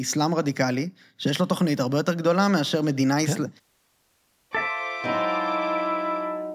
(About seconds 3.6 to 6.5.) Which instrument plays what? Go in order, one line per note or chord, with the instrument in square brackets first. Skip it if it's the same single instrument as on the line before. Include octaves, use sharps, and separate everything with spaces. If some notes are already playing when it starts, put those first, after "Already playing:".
[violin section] F4 C5 D6 [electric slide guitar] A4 E5
[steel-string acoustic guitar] F#3 G#3 D#4 [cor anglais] E4